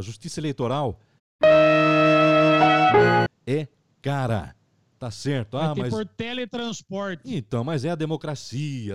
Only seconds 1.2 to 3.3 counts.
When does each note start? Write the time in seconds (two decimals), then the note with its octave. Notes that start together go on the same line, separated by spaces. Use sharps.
1.43 D#3 D#5 E5
2.61 F#5
2.94 A#2 F3 G#4 F#6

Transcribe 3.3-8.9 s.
é cara. Tá certo. Ah, mas... por teletransporte. Então, mas é a democracia.